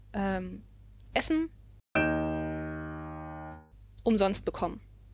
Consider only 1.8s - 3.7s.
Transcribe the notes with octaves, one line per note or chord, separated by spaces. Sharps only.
D#2 D#4 G6 D7 E7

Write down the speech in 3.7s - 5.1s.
umsonst bekommen.